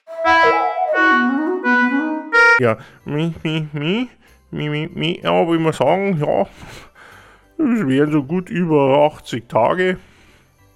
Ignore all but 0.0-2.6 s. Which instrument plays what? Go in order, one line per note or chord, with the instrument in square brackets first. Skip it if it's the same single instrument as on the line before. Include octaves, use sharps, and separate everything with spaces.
[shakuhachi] E5
[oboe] E4 [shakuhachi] F#5
[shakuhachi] E5
A#4
G#5
F#5
E5
F#5
D#5
[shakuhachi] E4 [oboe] F#4
[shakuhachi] B3
C#4
D#4
F#4
[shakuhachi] B3 [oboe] B4
[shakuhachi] B3
C#4
D#4
[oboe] A#4 [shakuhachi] B4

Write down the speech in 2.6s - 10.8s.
ja, mi, mi, mi, mi, mi, mi, ja, wie man sagen, ja, das wären so gut über 80 Tage.